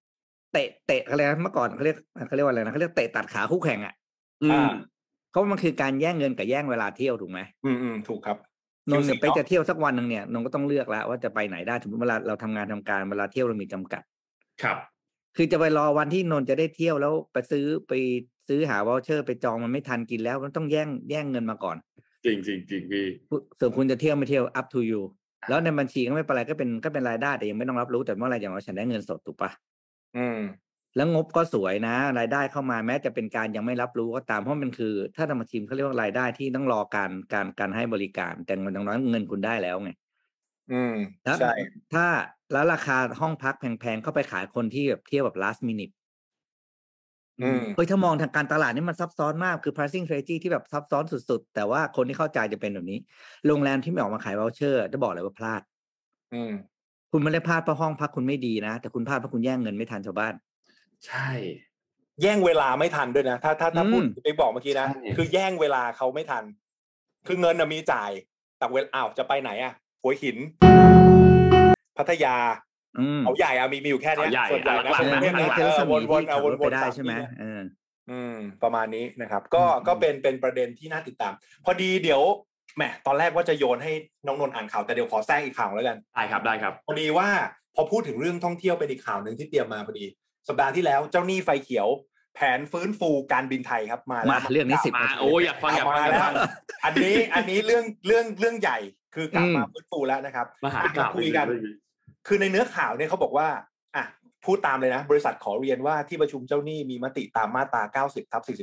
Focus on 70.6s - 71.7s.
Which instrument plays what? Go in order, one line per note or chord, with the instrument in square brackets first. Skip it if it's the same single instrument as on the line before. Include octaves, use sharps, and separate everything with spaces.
[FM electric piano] E2 C3 F3 G#3 [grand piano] F#4
[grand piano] F#4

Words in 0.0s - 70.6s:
เตะเตะอะไรนะเมื่อก่อนเขาเรียกเขาเรียกว่าอะไรนะเขาเรียกเตะตัดขาคู่แข่งอะอือ่ามเพราะว่ามันคือการแย่งเงินกับแย่งเวลาเที่ยวถูกไหมอืมอืมถูกครับ นนท์เนี่ย Q4 ไปจะเที่ยวสักวันหนึ่งเนี่ยนนท์ก็ต้องเลือกแล้วว่าจะไปไหนได้ถึงเวลาเราทำงานทำการเวลาเที่ยวเรามีจำกัด ครับคือจะไปรอวันที่นนท์จะได้เที่ยวแล้วไปซื้อไปซื้อหาวอลเชอร์ไปจองมันไม่ทันกินแล้วมันต้องแย่งแย่งเงินมาก่อนจริงจริงจริงพี่ ส่วนคุณจะเที่ยวไม่เที่ยว up to you แล้วในบัญชีก็ไม่เป็นไรก็เป็นก็เป็นรายได้แต่ยังไม่ต้องรับรู้แต่เมื่อไหรอย่างน้อยฉันได้เงินสดถูกปะอืมแล้วงบก็สวยนะ รายได้เข้ามาแม้จะเป็นการยังไม่รับรู้ก็ตามเพราะมันคือ ถ้าทำมาทีมเขาเรียกว่ารายได้ที่ต้องรอการการการให้บริการ แต่เงินอย่างน้อยเงินคุณได้แล้วไงอืมแล้วใช่ถ้า แล้วราคาห้องพักแพงๆเข้าไปขายคนที่แบบเทียบแบบ last minute อืมเฮ้ยถ้ามองทางการตลาดนี่มันซับซ้อนมากคือ pricing strategy ที่แบบซับซ้อนสุดๆ แต่ว่าคนที่เข้าใจจะเป็นแบบนี้ โรงแรมที่ไม่ออกมาขาย voucher จะบอกเลยว่าพลาด อืมคุณไม่ได้พลาดเพราะห้องพักคุณไม่ดีนะ แต่คุณพลาดเพราะคุณแย่งเงินไม่ทันชาวบ้านใช่แย่งเวลาไม่ทันด้วยนะ ถ้าถ้าถ้าอืมพูดไปบอกเมื่อกี้นะใช่คือแย่งเวลาเขาไม่ทันคือเงินน่ะมีจ่ายแต่เวลอ้าวจะไปไหนอะหัวหิน